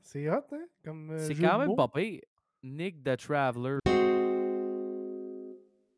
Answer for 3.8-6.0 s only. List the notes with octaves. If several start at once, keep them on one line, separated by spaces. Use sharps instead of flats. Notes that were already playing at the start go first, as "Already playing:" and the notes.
G#3 C4 F#4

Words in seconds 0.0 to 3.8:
C'est hot, hein? Comme, C'est quand même pas pire. Nick Da Traveler.